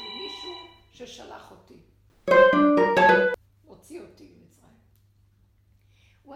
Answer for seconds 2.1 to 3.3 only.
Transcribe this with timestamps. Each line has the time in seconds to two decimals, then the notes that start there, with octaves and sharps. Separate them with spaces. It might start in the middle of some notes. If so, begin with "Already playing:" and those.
2.28 C5 C#5
2.53 D4
2.77 A#4
2.97 C#5 A5
3.09 B4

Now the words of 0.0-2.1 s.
לי מישהו ששלח אותי,